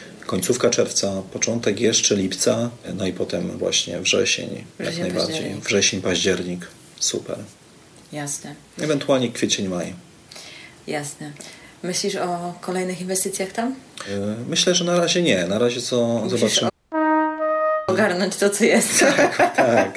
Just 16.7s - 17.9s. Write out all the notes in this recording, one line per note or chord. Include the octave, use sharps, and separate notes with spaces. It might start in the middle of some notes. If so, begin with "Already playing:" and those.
D#4
D#5